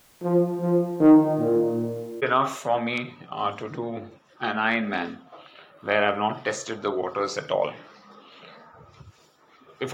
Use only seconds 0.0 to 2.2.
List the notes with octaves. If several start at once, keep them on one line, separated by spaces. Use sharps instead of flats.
F3
F3
D#3
A#2